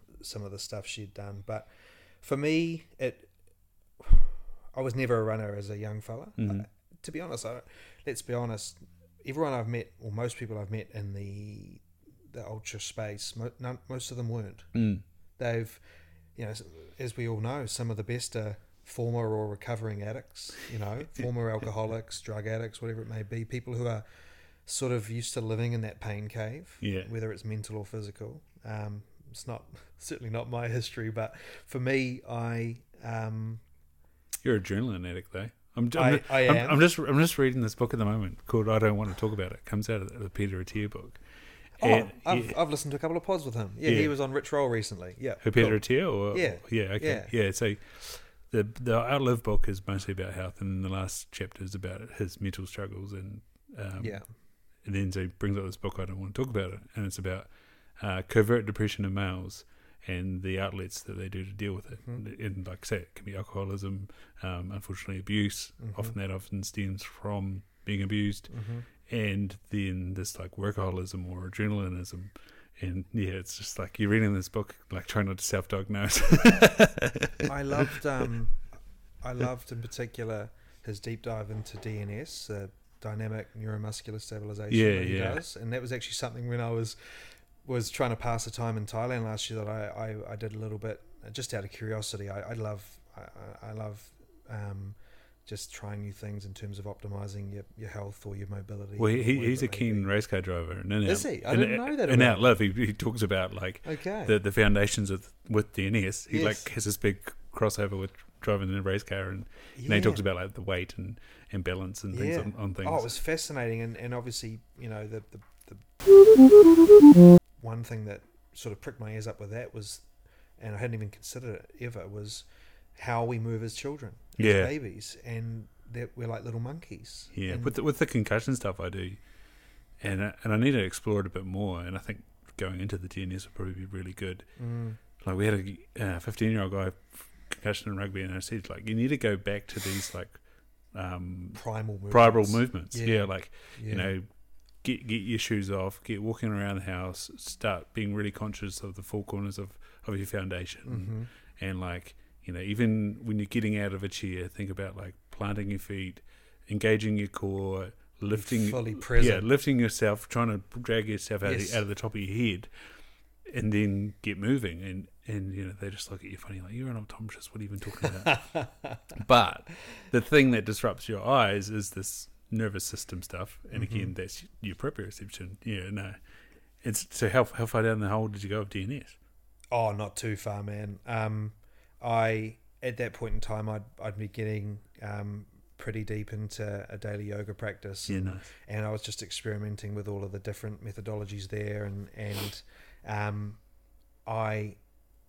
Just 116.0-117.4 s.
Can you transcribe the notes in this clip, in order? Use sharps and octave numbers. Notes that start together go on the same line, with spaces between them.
G4
A4
C4
G#4
E4
E4
G#4
D4
F3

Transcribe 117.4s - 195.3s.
one thing that sort of pricked my ears up with that was, and I hadn't even considered it ever, was how we move as children, as Yeah. babies, and that we're like little monkeys. yeah, And- with the, with the concussion stuff, I do, and I- and I need to explore it a bit more. And I think going into the DNS would probably be really good. Mm, Like we had a fifteen year old guy concussion in rugby, and I said like you need to go back to these like um, primal movements. primal movements. Yeah. Yeah, like Yeah. you know, get get your shoes off, get walking around the house, start being really conscious of the four corners of, of your foundation, Mhm. and like you know, even when you're getting out of a chair, think about like planting your feet, engaging your core, lifting, fully present. yeah, lifting yourself, trying to drag yourself out, Yes. of, out of the top of your head, and then get moving. And and you know, they just look at you funny, like you're an optometrist. What are you even talking about? but the thing that disrupts your eyes is this nervous system stuff, and Mm-hmm. again, that's your proprioception. Yeah, no. It's so how how far down the hole did you go of DNS? Oh, not too far, man. Um, I at that point in time, I'd I'd be getting um, pretty deep into a daily yoga practice. Yeah, and, nice. and I was just experimenting with all of the different methodologies there, and and um, I